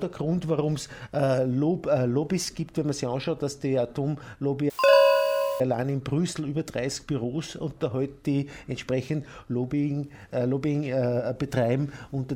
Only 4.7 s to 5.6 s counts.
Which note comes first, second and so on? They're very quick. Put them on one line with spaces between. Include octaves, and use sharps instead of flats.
C6 C#5 D#5 B5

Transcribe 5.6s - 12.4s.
allein in Brüssel über 30 Büros unterhält, die entsprechend Lobbying, äh, Lobbying äh, betreiben unter